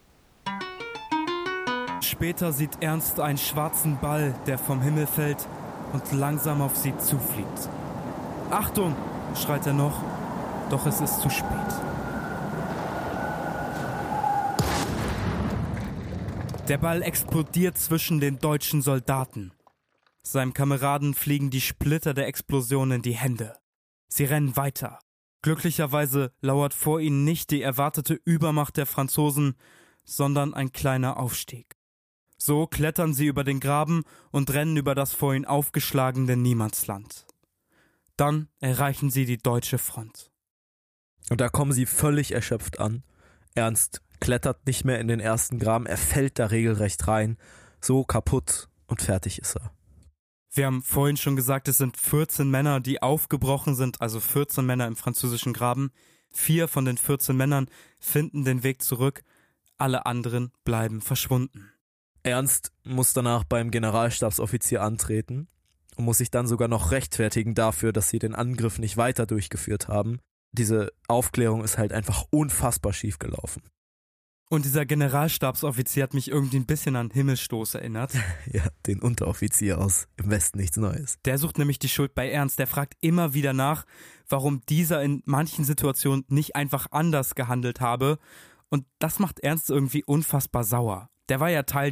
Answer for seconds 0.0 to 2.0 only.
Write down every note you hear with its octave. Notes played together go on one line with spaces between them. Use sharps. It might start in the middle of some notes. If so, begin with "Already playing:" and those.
G3
F#4
A#4
A5
D#4
F4
F#4
B3
F2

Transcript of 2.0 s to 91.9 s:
später sieht Ernst einen schwarzen Ball, der vom Himmel fällt und langsam auf sie zufliegt. Achtung! schreit er noch, doch es ist zu spät. Der Ball explodiert zwischen den deutschen Soldaten. Seinem Kameraden fliegen die Splitter der Explosion in die Hände. Sie rennen weiter. Glücklicherweise lauert vor ihnen nicht die erwartete Übermacht der Franzosen, sondern ein kleiner Aufstieg. So klettern sie über den Graben und rennen über das vor ihnen aufgeschlagene Niemandsland. Dann erreichen sie die deutsche Front. Und da kommen sie völlig erschöpft an. Ernst klettert nicht mehr in den ersten Graben, er fällt da regelrecht rein, so kaputt und fertig ist er. Wir haben vorhin schon gesagt, es sind 14 Männer, die aufgebrochen sind, also 14 Männer im französischen Graben. Vier von den 14 Männern finden den Weg zurück, alle anderen bleiben verschwunden. Ernst muss danach beim Generalstabsoffizier antreten und muss sich dann sogar noch rechtfertigen dafür, dass sie den Angriff nicht weiter durchgeführt haben. Diese Aufklärung ist halt einfach unfassbar schief gelaufen. Und dieser Generalstabsoffizier hat mich irgendwie ein bisschen an Himmelstoß erinnert. ja, den Unteroffizier aus Im Westen nichts Neues. Der sucht nämlich die Schuld bei Ernst. Der fragt immer wieder nach, warum dieser in manchen Situationen nicht einfach anders gehandelt habe. Und das macht Ernst irgendwie unfassbar sauer. Der war ja Teil